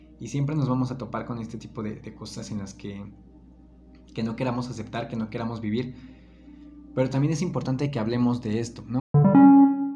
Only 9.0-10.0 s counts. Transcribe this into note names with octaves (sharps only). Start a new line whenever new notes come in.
D3
G3
C#4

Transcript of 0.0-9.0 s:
Y siempre nos vamos a topar con este tipo de, de cosas en las que, que no queramos aceptar, que no queramos vivir pero también es importante que hablemos de esto, ¿no?